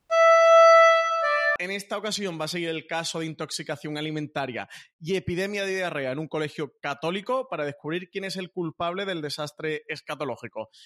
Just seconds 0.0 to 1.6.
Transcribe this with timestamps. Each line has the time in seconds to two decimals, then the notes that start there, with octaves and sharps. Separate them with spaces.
0.11 E5
1.23 D5